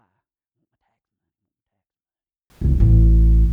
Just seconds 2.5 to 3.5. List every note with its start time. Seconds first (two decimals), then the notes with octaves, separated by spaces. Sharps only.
2.61 E1 C2
2.80 A1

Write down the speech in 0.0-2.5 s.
I want my tax money, I want my tax money.